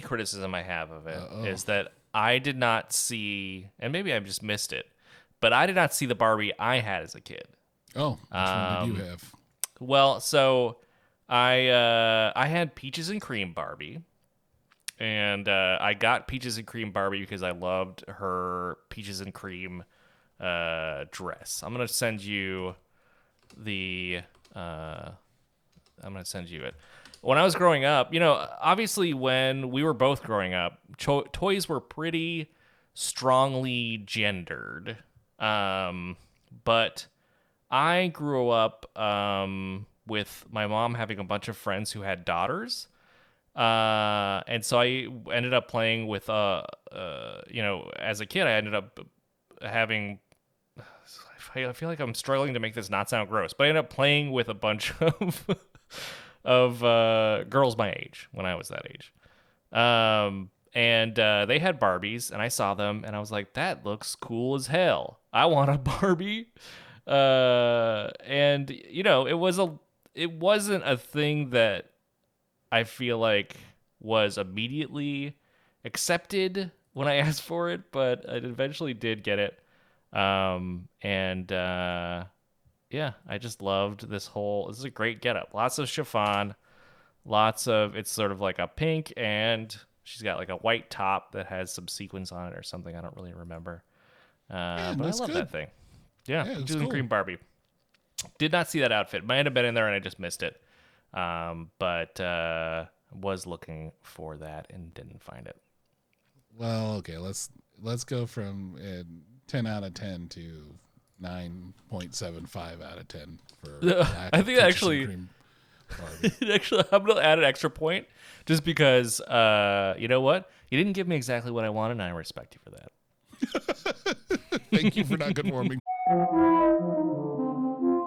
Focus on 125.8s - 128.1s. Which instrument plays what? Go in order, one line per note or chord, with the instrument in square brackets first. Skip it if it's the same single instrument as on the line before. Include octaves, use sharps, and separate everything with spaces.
[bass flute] F#5
F3
E4
D#5
F3
D#4
D3
C4
C4
F4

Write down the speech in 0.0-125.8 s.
criticism I have of it is that I did not see and maybe I just missed it, but I did not see the Barbie I had as a kid. Oh, which one did you Um, have? Well, so I uh, I had peaches and cream Barbie, and uh, I got peaches and cream Barbie because I loved her peaches and cream uh, dress. I'm gonna send you the. Uh, I'm gonna send you it. When I was growing up, you know, obviously when we were both growing up, cho- toys were pretty strongly gendered. Um, but I grew up um, with my mom having a bunch of friends who had daughters. Uh, and so I ended up playing with, uh, uh, you know, as a kid, I ended up having. I feel like I'm struggling to make this not sound gross, but I ended up playing with a bunch of of uh, girls my age when I was that age. Um, and uh, they had Barbies, and I saw them, and I was like, "That looks cool as hell. I want a Barbie." Uh, and you know, it was a, it wasn't a thing that I feel like was immediately accepted when I asked for it, but I eventually did get it. Um, and uh, yeah, I just loved this whole. This is a great getup. Lots of chiffon, lots of it's sort of like a pink, and she's got like a white top that has some sequins on it or something. I don't really remember. Uh, yeah, but I love good. that thing. Yeah, yeah cool. Barbie. Did not see that outfit. Might have been in there and I just missed it. Um, but uh, was looking for that and didn't find it. Well, okay, let's let's go from and 10 out of 10 to 9.75 out of 10 for I think actually actually I'm going to add an extra point just because uh, you know what? You didn't give me exactly what I wanted and I respect you for that. Thank you for not conforming